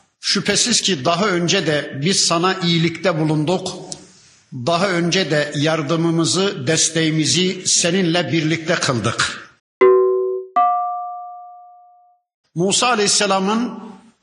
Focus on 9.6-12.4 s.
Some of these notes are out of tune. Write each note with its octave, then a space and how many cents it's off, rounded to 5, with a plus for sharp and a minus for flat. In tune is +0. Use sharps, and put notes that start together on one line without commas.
F#4 +30 B4 -5
F5 +40 D6 +0